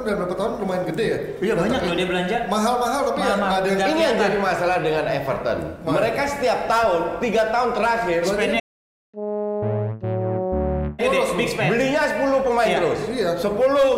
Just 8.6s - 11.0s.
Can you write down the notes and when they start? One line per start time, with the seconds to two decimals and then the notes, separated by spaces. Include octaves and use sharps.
9.16 G#3
9.62 A2
10.03 A2 F#3
10.52 D2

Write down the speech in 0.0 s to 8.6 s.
dalam beberapa tahun lumayan gede ya. Iya banyak loh dia belanja. Mahal-mahal tapi ya Mahal-mahal. nggak ada yang Ini yang jadi masalah dengan Everton. Mana? Mereka setiap tahun, tiga tahun terakhir, Spendnya